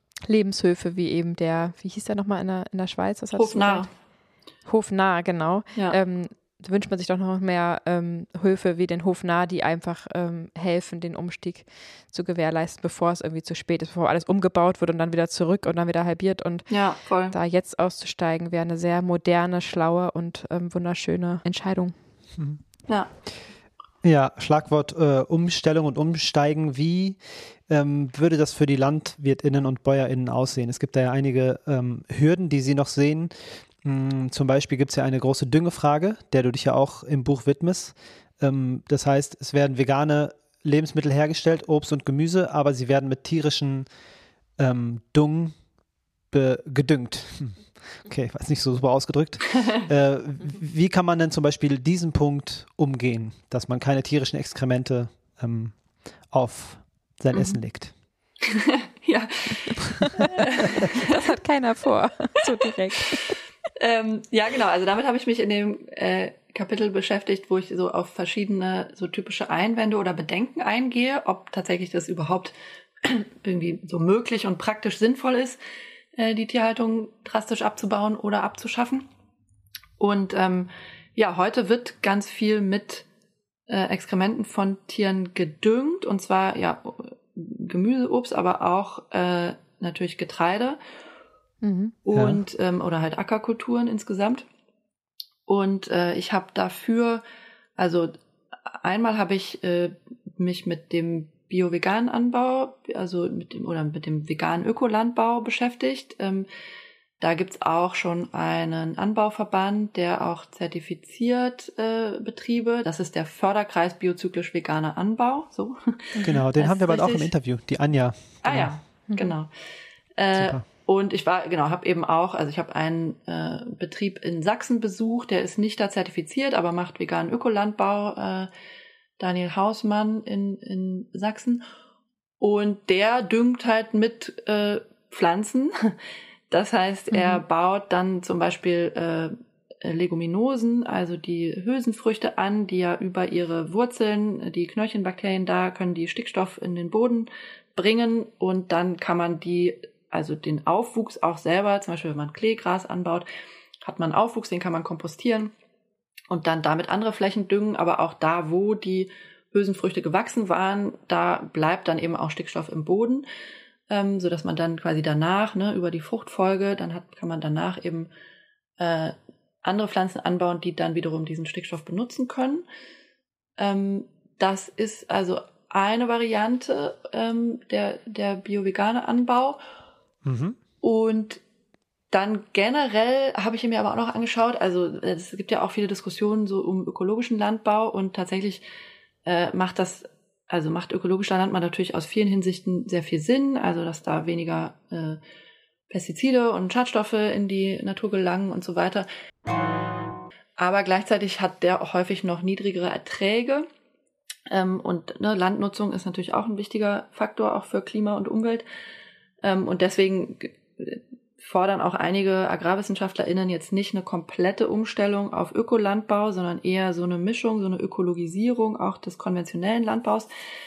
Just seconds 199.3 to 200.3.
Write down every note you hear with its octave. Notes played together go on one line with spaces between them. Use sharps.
A2 E3 F#3 D#4 F4 F#4 C5